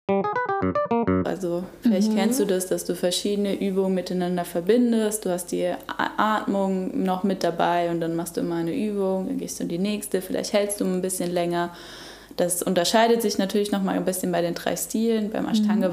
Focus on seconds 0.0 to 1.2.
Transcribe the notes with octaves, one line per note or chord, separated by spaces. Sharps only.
G3
G#4
B4
G4
F#2
D5
A#3
F#2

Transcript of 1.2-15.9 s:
Also vielleicht mhm. kennst du das, dass du verschiedene Übungen miteinander verbindest. Du hast die Atmung noch mit dabei und dann machst du immer eine Übung, dann gehst du in die nächste, vielleicht hältst du ein bisschen länger. Das unterscheidet sich natürlich noch mal ein bisschen bei den drei Stilen. Beim Ashtanga mhm.